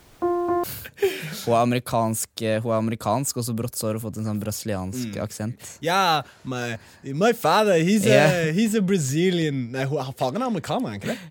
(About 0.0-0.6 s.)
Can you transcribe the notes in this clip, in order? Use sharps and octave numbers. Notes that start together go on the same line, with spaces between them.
F4
F4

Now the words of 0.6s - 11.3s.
Hun er amerikansk, eh, hun er amerikansk og så brått så har hun fått en sånn brasiliansk Mm. aksent. Ja, my, my father, he's, Yeah. a, he's a Brazilian Nei, faren er amerikaner, er ikke det?